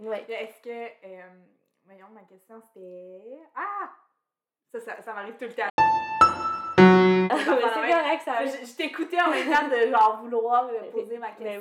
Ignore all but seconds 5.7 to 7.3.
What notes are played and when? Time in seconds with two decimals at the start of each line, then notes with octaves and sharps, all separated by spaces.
5.78 A5
6.21 E6
6.78 F#3